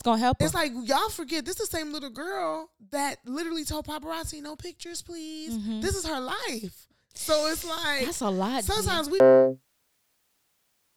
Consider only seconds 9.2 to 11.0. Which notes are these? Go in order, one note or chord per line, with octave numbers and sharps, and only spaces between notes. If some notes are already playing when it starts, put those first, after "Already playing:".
Already playing: C3